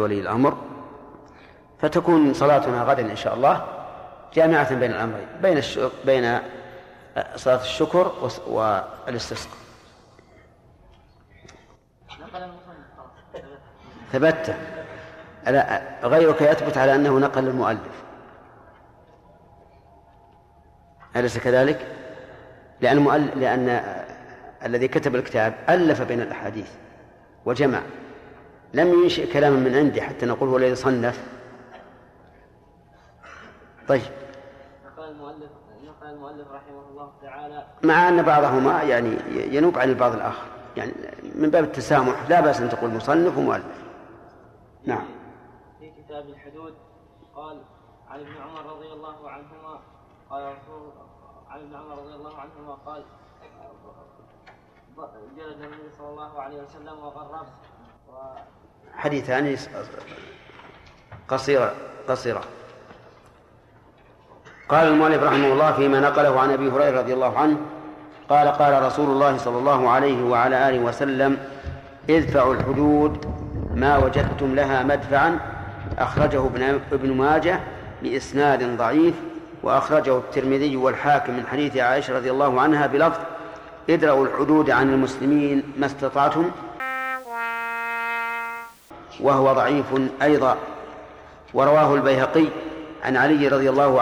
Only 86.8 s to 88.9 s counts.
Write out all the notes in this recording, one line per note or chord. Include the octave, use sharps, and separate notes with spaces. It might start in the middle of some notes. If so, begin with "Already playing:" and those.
Already playing: C4
A#3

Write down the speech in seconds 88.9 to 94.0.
وهو ضعيف أيضا. ورواه البيهقي عن علي رضي الله